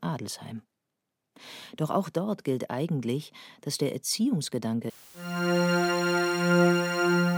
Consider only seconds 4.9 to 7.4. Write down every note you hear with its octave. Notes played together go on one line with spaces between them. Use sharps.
F3 F6